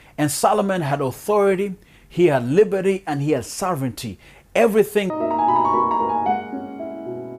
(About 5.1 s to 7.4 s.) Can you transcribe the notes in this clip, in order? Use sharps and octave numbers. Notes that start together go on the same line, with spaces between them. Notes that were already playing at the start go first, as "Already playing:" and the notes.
Already playing: B2 D#4 D#5 A#5
A#3 E5
A#5
G#5
B2 B5
A#5
C#6
A#3 B5
A#5
A#3
G#5
G#3 F#5
C#4
E4
B2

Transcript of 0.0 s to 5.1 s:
And Solomon had authority, he had liberty, and he had sovereignty. Everything